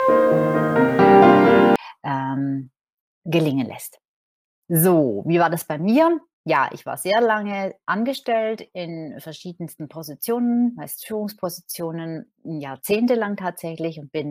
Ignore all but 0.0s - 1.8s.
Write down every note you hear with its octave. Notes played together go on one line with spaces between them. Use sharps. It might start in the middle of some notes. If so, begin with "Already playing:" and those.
Already playing: C5
A#3 D#4
D#3
A#3 D#4
C3 A#4
G3 A#3 D4 G4
C3 F4
G3 A#3 D4